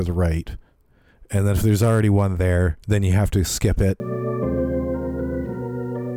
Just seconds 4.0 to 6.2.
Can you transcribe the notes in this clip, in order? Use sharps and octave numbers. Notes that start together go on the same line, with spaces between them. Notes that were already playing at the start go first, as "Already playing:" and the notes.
Already playing: B2 F#3 A3 D5
D2 C3 F3 G#3 C4 C5
A#4
B4
B2 F#3 B3 A#4
D5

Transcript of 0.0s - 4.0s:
the right and then if there's already one there then you have to skip it